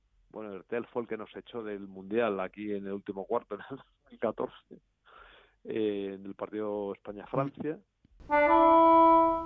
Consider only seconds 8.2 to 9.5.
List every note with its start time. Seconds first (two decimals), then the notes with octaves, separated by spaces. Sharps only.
8.31 D4
8.48 E4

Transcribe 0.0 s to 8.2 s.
Bueno, Retel fue el que nos echó del Mundial aquí en el último cuarto, en el 2014, eh, en el partido España-Francia,